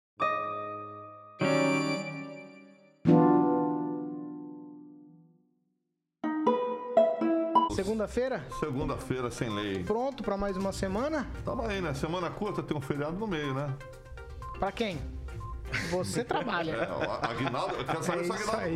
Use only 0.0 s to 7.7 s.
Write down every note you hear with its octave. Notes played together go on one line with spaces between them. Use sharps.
G#2 D#5 D6
D#3 F#3 G3 C#4 D5 D7
E3 F#3 B3 D4 F4
D#4
B4
E5
E4
B5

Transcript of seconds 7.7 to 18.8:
Segunda-feira? Segunda-feira, sem lei. Pronto para mais uma semana? Tava aí, né? Semana curta, tem um feriado no meio, né? Para quem? Você trabalha. É, Aguinaldo, eu quero saber é se Aguinaldo.